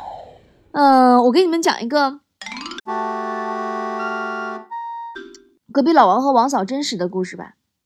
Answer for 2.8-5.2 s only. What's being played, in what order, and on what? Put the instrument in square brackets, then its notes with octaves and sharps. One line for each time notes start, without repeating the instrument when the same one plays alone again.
[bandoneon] A3 F#4 G4 [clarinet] A5
[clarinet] F6
A#5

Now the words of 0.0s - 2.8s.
嗯，我给你们讲一个